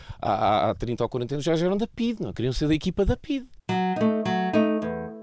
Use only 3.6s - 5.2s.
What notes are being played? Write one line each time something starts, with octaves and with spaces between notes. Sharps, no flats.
F#3
A3 D#4
F#3
A3 D#4
E2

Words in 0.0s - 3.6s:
há, há 30 ou 40 anos já eram da PID, não? queriam ser da equipa da PID.